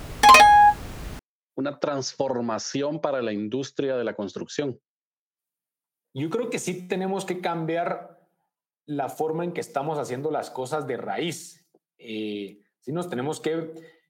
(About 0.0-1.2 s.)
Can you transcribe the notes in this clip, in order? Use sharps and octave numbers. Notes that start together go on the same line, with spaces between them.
G#5
C6
D#5
G#5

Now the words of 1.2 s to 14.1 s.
una transformación para la industria de la construcción? Yo creo que sí tenemos que cambiar la forma en que estamos haciendo las cosas de raíz. Eh, sí nos tenemos que,